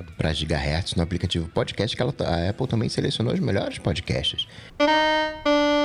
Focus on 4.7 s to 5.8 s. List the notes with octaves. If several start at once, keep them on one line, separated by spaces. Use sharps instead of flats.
D4
D#4
D4